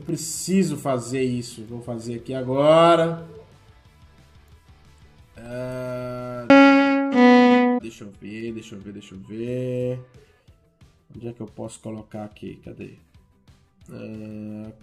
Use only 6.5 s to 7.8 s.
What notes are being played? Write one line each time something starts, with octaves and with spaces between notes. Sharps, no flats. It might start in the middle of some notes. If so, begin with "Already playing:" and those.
Already playing: C#4
B3